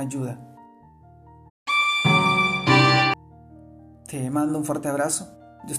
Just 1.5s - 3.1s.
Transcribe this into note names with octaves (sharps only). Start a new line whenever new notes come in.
D6
C#2 F#3
C2 D4 G4 D5 B5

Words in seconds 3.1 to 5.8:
Te mando un fuerte abrazo Dios